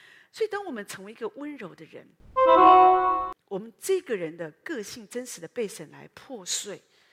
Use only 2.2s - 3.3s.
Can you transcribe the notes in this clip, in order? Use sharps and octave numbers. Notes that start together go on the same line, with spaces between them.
C5
E4
F#4